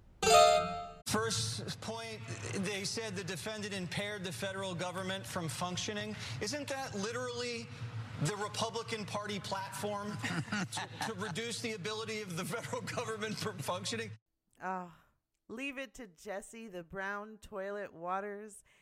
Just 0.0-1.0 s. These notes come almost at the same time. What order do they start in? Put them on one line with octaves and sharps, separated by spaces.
G4 A4 F5 D#5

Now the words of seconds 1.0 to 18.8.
First point, they said the defendant impaired the federal government from functioning. Isn't that literally the Republican Party platform to, to, reduce the ability of the federal government from functioning? Oh, leave it to Jesse the Brown Toilet Waters